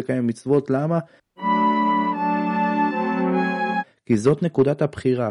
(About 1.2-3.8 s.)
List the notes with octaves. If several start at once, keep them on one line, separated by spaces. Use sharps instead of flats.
F#3 A3 D4 B5
F#3 A3 D4 A5
F#3 A3 C4
G#5